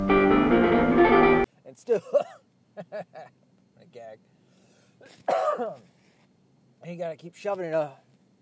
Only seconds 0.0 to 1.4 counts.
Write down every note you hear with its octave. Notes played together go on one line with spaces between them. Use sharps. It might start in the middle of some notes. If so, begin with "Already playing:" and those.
Already playing: G2
D3 G4
E2 A3
F3 A#3
A3
E2 A#3
C3
F4
A4
E2 G4
G4